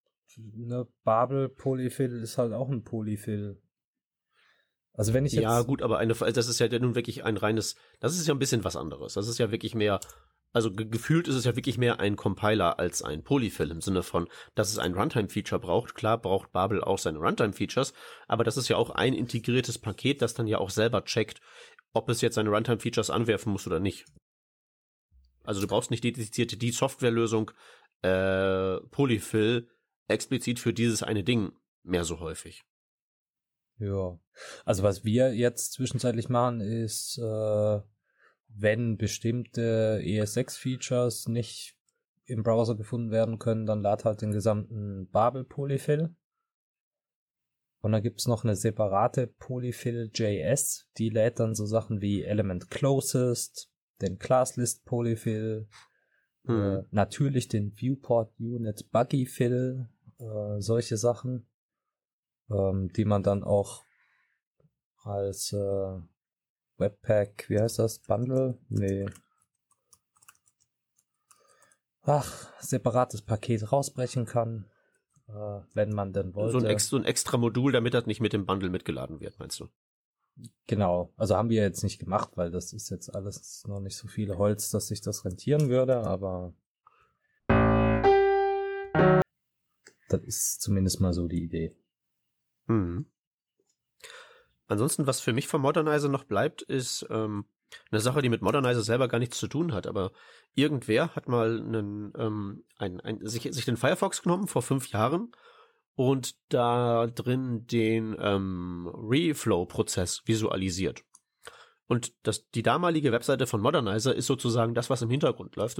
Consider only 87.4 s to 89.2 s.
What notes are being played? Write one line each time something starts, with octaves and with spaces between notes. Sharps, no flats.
A1
G4 G5
D#3 F#3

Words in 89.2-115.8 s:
das ist zumindest mal so die Idee. Mhm. Ansonsten, was für mich vom Modernizer noch bleibt, ist ähm, eine Sache, die mit Modernizer selber gar nichts zu tun hat, aber irgendwer hat mal einen, ähm, ein, ein, sich, sich den Firefox genommen vor fünf Jahren und da drin den ähm, Reflow-Prozess visualisiert. Und das, die damalige Webseite von Modernizer ist sozusagen das, was im Hintergrund läuft.